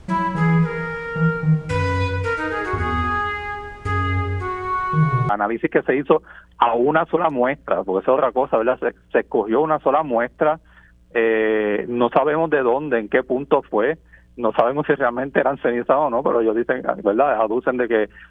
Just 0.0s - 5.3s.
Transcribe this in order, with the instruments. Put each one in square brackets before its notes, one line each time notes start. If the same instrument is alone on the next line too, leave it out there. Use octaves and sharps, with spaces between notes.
[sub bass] F#3 [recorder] E4
[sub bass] E3 [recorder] G#4
[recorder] B4
A#4
[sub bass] E3
D#3
[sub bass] F#2 [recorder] B4
[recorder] A#4
D#4
G#4
F#4
[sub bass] F#2
[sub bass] E2 [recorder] G#4
[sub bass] F#2 [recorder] G#4
[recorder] F#4
[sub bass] D#3
C#3
B2